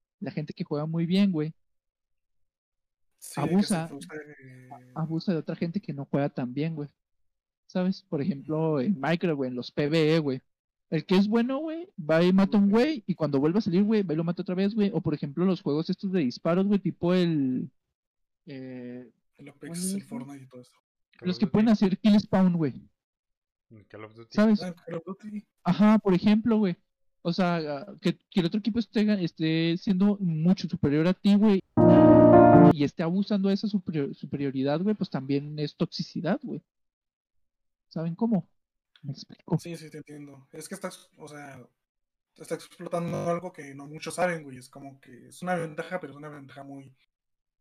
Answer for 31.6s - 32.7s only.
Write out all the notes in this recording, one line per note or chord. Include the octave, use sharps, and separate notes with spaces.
A#2 F3 D#4
D4
D#4
D4
D#4
F4
D3 F3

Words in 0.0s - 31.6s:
la gente que juega muy bien, güey, Sí, Abusa. eh, abusa de otra gente que no juega tan bien, güey. ¿Sabes? Por ejemplo, en Minecraft, güey, en los PvE, güey. El que es bueno, güey, va y mata a un güey y cuando vuelve a salir, güey, va y lo mata otra vez, güey. O por ejemplo, los juegos estos de disparos, güey, tipo el... eh, el Apex, ¿cuál el? Fortnite y todo eso. Los que pueden hacer kill spawn, güey. Call of Duty. ¿Sabes? Ah, Call of Duty. Ajá, por ejemplo, güey. O sea, que, que el otro equipo esté, esté siendo mucho superior a ti, güey,